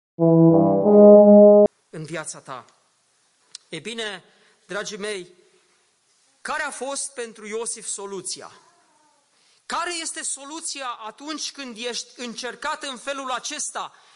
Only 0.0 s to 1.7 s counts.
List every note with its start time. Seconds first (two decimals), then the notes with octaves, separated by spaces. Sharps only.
0.20 E3
0.51 G2
0.84 G#3
1.18 G#3